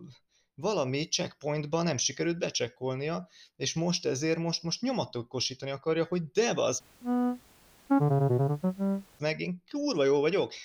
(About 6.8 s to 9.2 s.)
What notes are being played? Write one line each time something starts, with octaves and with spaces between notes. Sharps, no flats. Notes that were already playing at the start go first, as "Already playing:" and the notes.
B3
C#4
D3
C#3
C#3
B2
C#3
D3
F#3
G3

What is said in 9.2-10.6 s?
meg, én kurva jó vagyok.